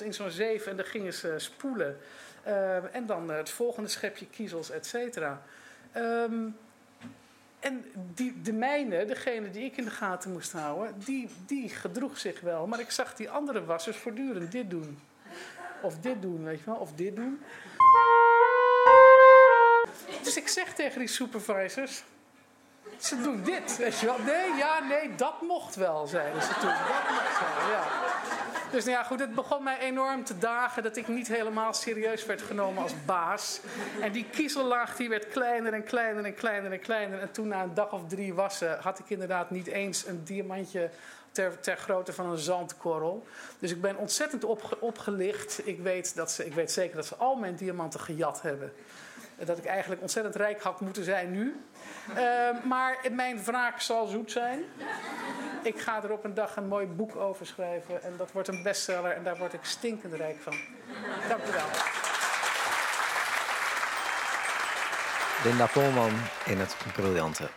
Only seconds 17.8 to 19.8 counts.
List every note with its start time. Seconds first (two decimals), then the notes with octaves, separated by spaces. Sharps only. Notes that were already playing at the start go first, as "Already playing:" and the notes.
Already playing: C6
17.95 A#4
18.40 B4
18.86 C5 A#5
19.17 C5
19.48 A#4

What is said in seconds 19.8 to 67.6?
Dus ik zeg tegen die supervisors, ze doen dit, weet je. Nee, ja, nee, dat mocht wel, zeiden ze toen. Dat mocht wel, ja. Dus nou ja, goed, het begon mij enorm te dagen dat ik niet helemaal serieus werd genomen als baas. En die kiezellaag die werd kleiner en kleiner en kleiner en kleiner. En toen na een dag of drie wassen had ik inderdaad niet eens een diamantje ter, ter grootte van een zandkorrel. Dus ik ben ontzettend opgelicht. Ik weet, dat ze, ik weet zeker dat ze al mijn diamanten gejat hebben. Dat ik eigenlijk ontzettend rijk had moeten zijn nu. Uh, maar mijn wraak zal zoet zijn. Ik ga er op een dag een mooi boek over schrijven. En dat wordt een bestseller en daar word ik stinkend rijk van. Dank u wel. Linda Polman in het briljante